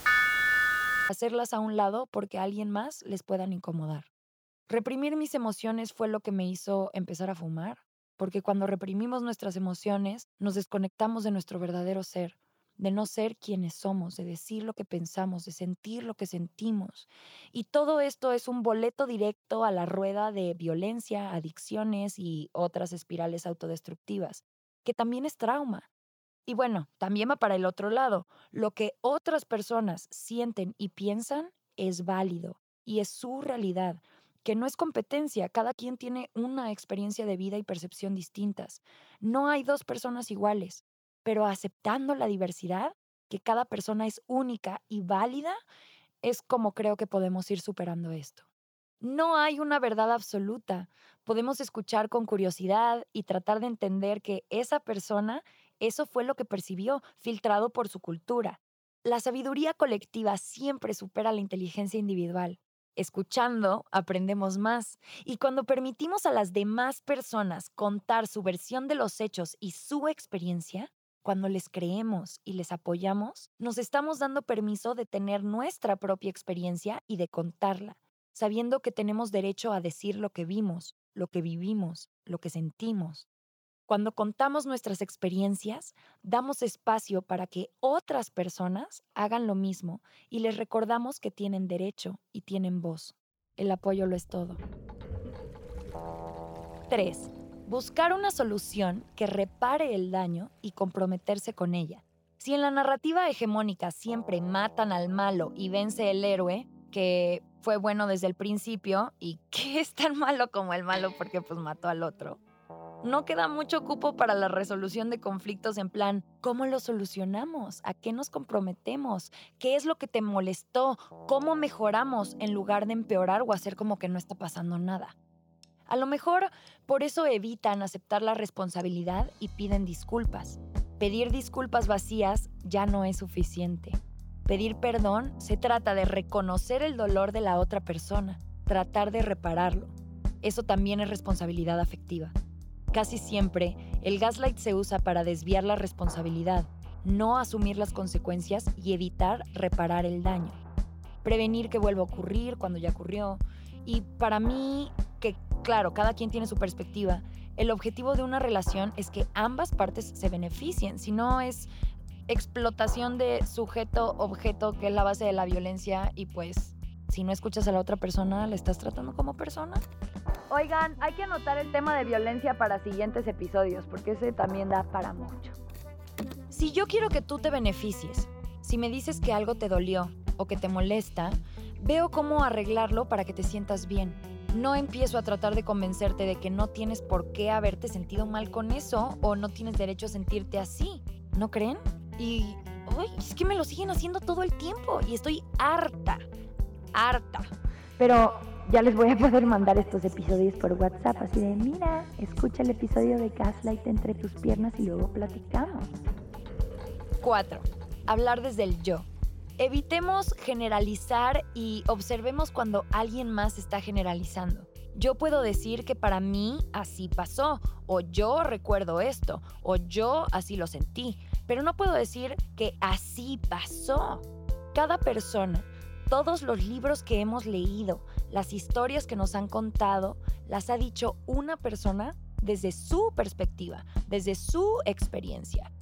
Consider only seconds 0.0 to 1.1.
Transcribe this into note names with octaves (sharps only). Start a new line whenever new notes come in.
D#6 F#6 G#6 A6 C#7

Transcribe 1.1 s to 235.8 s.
hacerlas a un lado porque a alguien más les puedan incomodar. Reprimir mis emociones fue lo que me hizo empezar a fumar, porque cuando reprimimos nuestras emociones, nos desconectamos de nuestro verdadero ser, de no ser quienes somos, de decir lo que pensamos, de sentir lo que sentimos. Y todo esto es un boleto directo a la rueda de violencia, adicciones y otras espirales autodestructivas, que también es trauma. Y bueno, también va para el otro lado. Lo que otras personas sienten y piensan es válido y es su realidad que no es competencia, cada quien tiene una experiencia de vida y percepción distintas. No hay dos personas iguales, pero aceptando la diversidad, que cada persona es única y válida, es como creo que podemos ir superando esto. No hay una verdad absoluta. Podemos escuchar con curiosidad y tratar de entender que esa persona, eso fue lo que percibió, filtrado por su cultura. La sabiduría colectiva siempre supera la inteligencia individual. Escuchando, aprendemos más. Y cuando permitimos a las demás personas contar su versión de los hechos y su experiencia, cuando les creemos y les apoyamos, nos estamos dando permiso de tener nuestra propia experiencia y de contarla, sabiendo que tenemos derecho a decir lo que vimos, lo que vivimos, lo que sentimos. Cuando contamos nuestras experiencias, damos espacio para que otras personas hagan lo mismo y les recordamos que tienen derecho y tienen voz. El apoyo lo es todo. 3. Buscar una solución que repare el daño y comprometerse con ella. Si en la narrativa hegemónica siempre matan al malo y vence el héroe, que fue bueno desde el principio y que es tan malo como el malo porque pues mató al otro, no queda mucho cupo para la resolución de conflictos en plan, ¿cómo lo solucionamos? ¿A qué nos comprometemos? ¿Qué es lo que te molestó? ¿Cómo mejoramos en lugar de empeorar o hacer como que no está pasando nada? A lo mejor por eso evitan aceptar la responsabilidad y piden disculpas. Pedir disculpas vacías ya no es suficiente. Pedir perdón se trata de reconocer el dolor de la otra persona, tratar de repararlo. Eso también es responsabilidad afectiva. Casi siempre, el gaslight se usa para desviar la responsabilidad, no asumir las consecuencias y evitar reparar el daño. Prevenir que vuelva a ocurrir cuando ya ocurrió. Y para mí, que claro, cada quien tiene su perspectiva, el objetivo de una relación es que ambas partes se beneficien, si no es explotación de sujeto-objeto, que es la base de la violencia, y pues si no escuchas a la otra persona, ¿le estás tratando como persona? Oigan, hay que anotar el tema de violencia para siguientes episodios, porque ese también da para mucho. Si yo quiero que tú te beneficies, si me dices que algo te dolió o que te molesta, veo cómo arreglarlo para que te sientas bien. No empiezo a tratar de convencerte de que no tienes por qué haberte sentido mal con eso o no tienes derecho a sentirte así. ¿No creen? Y ¡ay! es que me lo siguen haciendo todo el tiempo y estoy harta, harta. Pero ya les voy a poder mandar estos episodios por WhatsApp, así de, mira, escucha el episodio de Gaslight entre tus piernas y luego platicamos. 4. Hablar desde el yo. Evitemos generalizar y observemos cuando alguien más está generalizando. Yo puedo decir que para mí así pasó, o yo recuerdo esto, o yo así lo sentí, pero no puedo decir que así pasó. Cada persona todos los libros que hemos leído, las historias que nos han contado, las ha dicho una persona desde su perspectiva, desde su experiencia.